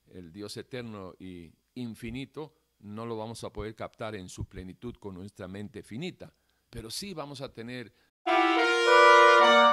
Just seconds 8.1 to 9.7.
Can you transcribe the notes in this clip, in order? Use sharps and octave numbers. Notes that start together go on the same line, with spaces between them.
E4 F4 G4 F#5
F4 A#4
B4 D5
A#3 D5 F#5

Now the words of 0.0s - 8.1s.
el Dios eterno y infinito no lo vamos a poder captar en su plenitud con nuestra mente finita, pero sí vamos a tener